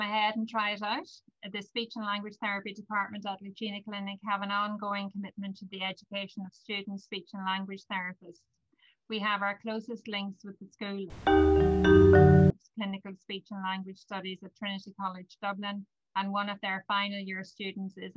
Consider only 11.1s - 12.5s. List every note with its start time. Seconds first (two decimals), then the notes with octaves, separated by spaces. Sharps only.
11.27 D#2 D#4 G4
11.56 D#3 F#3
11.84 F#2 D#4 G4
12.13 D3 F#3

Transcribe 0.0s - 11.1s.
ahead and try it out. The Speech and Language Therapy Department at Lucena Clinic have an ongoing commitment to the education of student speech and language therapists. We have our closest links with the School